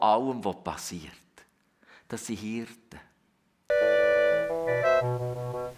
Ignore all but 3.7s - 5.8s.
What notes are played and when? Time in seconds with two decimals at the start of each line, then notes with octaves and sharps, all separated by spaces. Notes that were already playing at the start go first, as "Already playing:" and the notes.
Already playing: B4 D5
3.81 A2
3.98 A2
4.15 A2
4.32 E3
4.49 E3
4.66 B2 B4 D5
4.83 B2 C5 E5
5.01 B2
5.18 B2
5.35 B2
5.53 B2